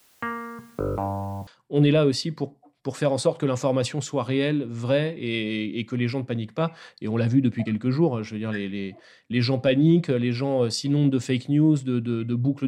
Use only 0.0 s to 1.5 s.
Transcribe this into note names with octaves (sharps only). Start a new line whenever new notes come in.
A#3
G1
G2